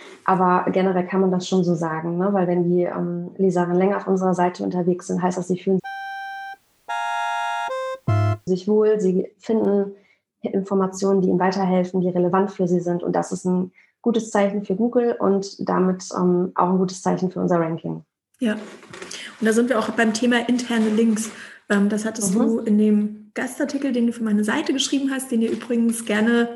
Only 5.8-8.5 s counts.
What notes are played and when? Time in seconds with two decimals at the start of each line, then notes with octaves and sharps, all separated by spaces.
5.84 G5
6.89 F5 G#5 A#5
7.69 C5
8.08 G#2 F4 E5 C6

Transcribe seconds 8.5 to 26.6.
sich wohl, sie finden Informationen, die ihnen weiterhelfen, die relevant für sie sind. Und das ist ein gutes Zeichen für Google und damit ähm, auch ein gutes Zeichen für unser Ranking. Ja, und da sind wir auch beim Thema interne Links. Ähm, das hattest mhm. du in dem Gastartikel, den du für meine Seite geschrieben hast, den ihr übrigens gerne